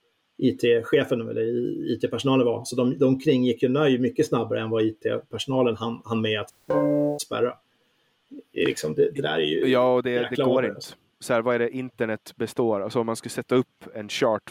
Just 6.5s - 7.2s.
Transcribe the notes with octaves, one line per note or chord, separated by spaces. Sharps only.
D3 C5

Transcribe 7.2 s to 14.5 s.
spärra. Liksom, det, det där är ju Ja, och det, det går inte. Så här, vad är det internet består Alltså om man skulle sätta upp en chart